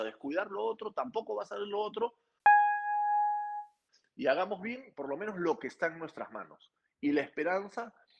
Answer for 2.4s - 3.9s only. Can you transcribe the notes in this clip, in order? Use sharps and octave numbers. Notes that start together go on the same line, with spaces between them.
G#5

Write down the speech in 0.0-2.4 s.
a descuidar lo otro, tampoco va a salir lo otro,